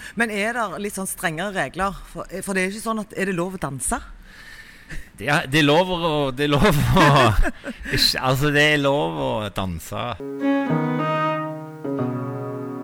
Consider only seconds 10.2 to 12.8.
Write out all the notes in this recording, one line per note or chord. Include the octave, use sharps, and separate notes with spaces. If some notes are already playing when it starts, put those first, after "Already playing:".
Already playing: C#3
C#4
D#3 B3
D#4
C#3
B2